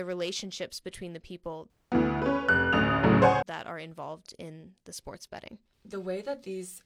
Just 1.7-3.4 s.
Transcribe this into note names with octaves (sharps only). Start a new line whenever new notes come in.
D2 E3 B3
C#4 B4
F1 F#6
A1 D2 D#6 F7
A1 D2 A2 C#3 F#3
C5 C#5 F#5 G#5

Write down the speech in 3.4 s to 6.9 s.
that are involved in the sports betting. The way that these